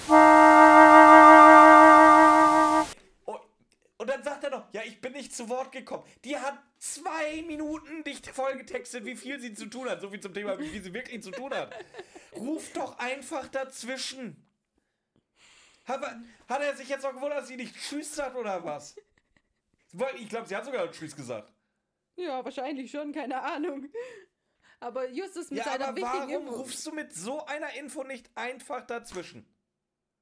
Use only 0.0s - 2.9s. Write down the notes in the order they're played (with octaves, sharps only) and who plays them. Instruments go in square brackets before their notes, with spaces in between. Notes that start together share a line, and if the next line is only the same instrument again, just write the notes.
[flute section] D#4 F5 A5 D6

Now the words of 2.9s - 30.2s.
Oh, Und dann sagt er noch, ja, ich bin nicht zu Wort gekommen. Die hat zwei Minuten dich vollgetextet, wie viel sie zu tun hat. So viel zum Thema, wie viel sie wirklich zu tun hat. Ruf doch einfach dazwischen. Hat, er- hat er sich jetzt noch gewundert, dass sie nicht Tschüss sagt oder was? Ich glaube, sie hat sogar Tschüss gesagt. Ja, wahrscheinlich schon, keine Ahnung. Aber Justus mit Ja, seiner aber wichtigen warum Info rufst du mit so einer Info nicht einfach dazwischen?